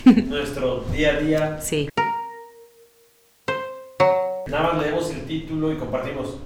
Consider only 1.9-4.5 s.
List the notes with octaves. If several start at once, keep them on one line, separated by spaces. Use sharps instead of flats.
A#4
C5
F#3